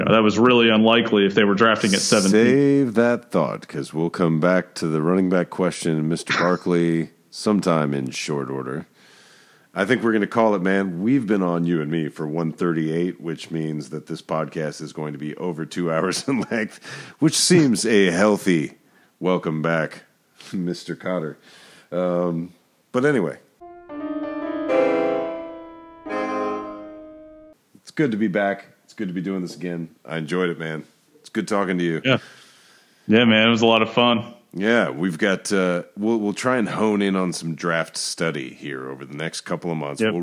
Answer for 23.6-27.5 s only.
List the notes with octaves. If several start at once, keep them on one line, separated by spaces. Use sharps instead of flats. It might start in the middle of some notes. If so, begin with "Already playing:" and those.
Already playing: F4
D4
D#4
D4
E4
D#4
C#3 E3 G3 C4 E4
A2 F3 G#3 C4 D#4